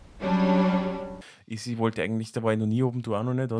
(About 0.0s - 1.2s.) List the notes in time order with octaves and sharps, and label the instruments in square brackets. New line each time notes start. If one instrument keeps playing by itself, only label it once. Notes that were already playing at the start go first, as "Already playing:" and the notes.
[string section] F#3 G3 C#4 D4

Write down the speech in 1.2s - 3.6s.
Ich, sie wollte eigentlich, da war ich noch nie oben, du auch noch nicht, oder?